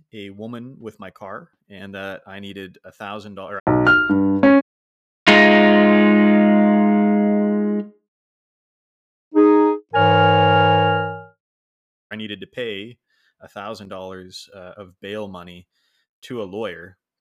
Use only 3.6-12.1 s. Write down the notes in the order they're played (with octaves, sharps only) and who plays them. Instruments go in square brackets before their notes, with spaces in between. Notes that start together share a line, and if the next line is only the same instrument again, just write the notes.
[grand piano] B1
F6
G2
C#4
[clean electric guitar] G#3 D#4 F4
[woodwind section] D#4 G#4
G#2 E3 A#4 C#5 G#5 F6